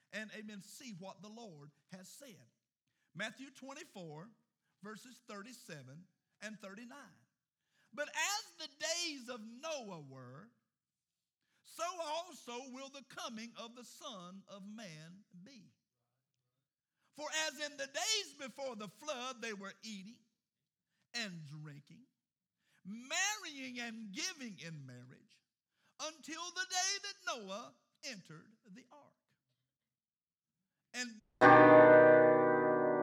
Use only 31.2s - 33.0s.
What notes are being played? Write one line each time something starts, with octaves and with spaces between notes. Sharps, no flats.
B2 D#3 D4 G4